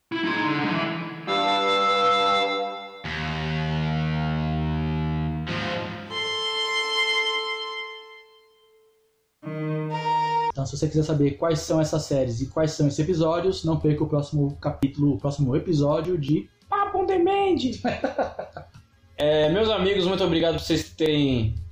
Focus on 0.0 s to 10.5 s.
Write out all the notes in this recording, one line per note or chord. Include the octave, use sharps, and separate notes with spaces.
E4
D#4 C6
D3
D3 G#3
E3
G2 F5 E6
D#2
G#2 F3
A4 C6
D#3
A#4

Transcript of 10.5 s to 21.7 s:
Então, se você quiser saber quais são essas séries e quais são esses episódios, não perca o próximo capítulo, o próximo episódio de Papo Demente! é, meus amigos, muito obrigado por vocês terem